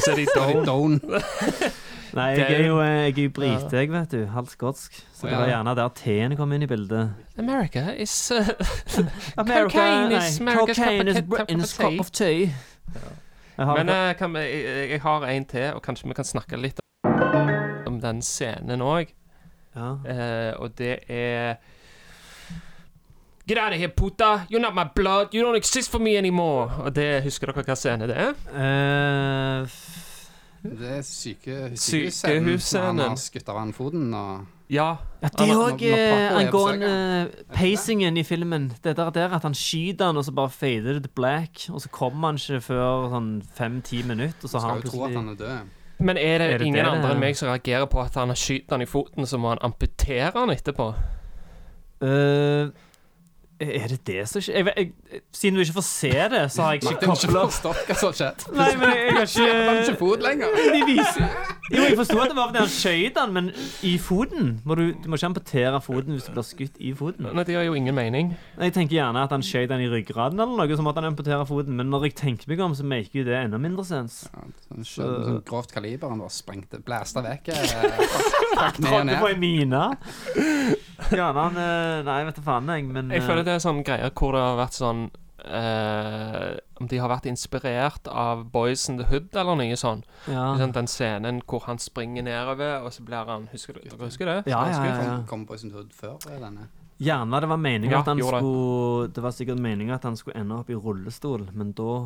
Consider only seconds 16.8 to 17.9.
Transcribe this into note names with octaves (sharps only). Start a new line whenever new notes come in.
A1 G2 A#2 D3 F3
C5 F#6
D3 D#5 A5
G#3 G#6 A#6